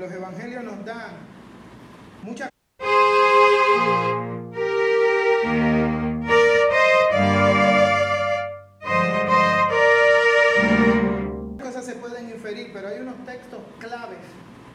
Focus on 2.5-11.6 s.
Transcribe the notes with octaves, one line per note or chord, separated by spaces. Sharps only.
G#4 C5
A#2 F3 A#3
G4 A#4
D#2 D#3 A#3
A#4 D5
C5 D#5
G2 D3 G3 A#3 D5 F5
G2 D3 F3 G#3 C5 D#5
C5 D#5
A#4 D5
D2 C3 G3 A#3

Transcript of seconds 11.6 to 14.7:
cosas se pueden inferir, pero hay unos textos claves